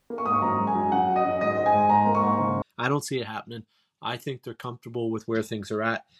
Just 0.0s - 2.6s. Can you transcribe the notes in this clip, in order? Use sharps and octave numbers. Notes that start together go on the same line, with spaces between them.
A#3
C#6
G#2 D#6
C#6
F#2 A#5
G#3
G#5
F#2
F#2 F#5
F#3
D#5
F#2
G#2 D#5
G#2
G#5
G#3
G#2 A#5
A#3
C#6
G#2
C#3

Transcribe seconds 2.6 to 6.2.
I don't see it happening. I think they're comfortable with where things are at.